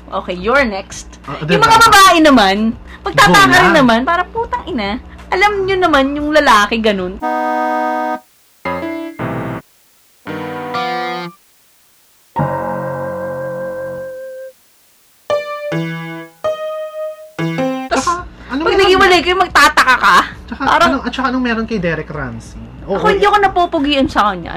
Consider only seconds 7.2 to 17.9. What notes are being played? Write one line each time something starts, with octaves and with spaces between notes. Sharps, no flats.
B3 D#4
F2 C#5 B5 D#6 C7
D4 E4
B1 A2 C3 E3
G2 D#3 B3
F3 F#5 D6
F#1 C5 G#5 A#5
D5
E3
D#5
E3
C4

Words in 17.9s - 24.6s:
Tapos, ano pag nag-iwalay kayo, magtataka ka. Tsaka, Parang, ano, at saka anong meron kay Derek Ramsey? Oo, ako hindi ako napupugian sa kanya.